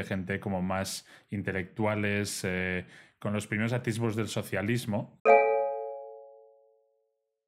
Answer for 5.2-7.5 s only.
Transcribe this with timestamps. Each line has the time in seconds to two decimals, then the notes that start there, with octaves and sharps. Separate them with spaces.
5.25 A4 C#5 F5 G#5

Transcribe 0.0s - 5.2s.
gente como más intelectuales, eh, con los primeros atisbos del socialismo.